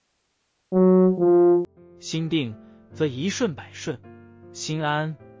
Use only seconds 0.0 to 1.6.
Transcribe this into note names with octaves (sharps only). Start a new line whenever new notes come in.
F#3
F3